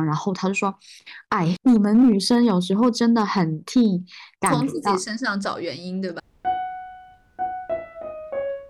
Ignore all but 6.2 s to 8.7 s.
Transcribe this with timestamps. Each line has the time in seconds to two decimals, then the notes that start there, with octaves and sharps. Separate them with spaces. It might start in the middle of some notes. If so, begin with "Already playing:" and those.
6.45 F#5
7.39 F#5
7.69 E5
8.01 D#5
8.32 C#5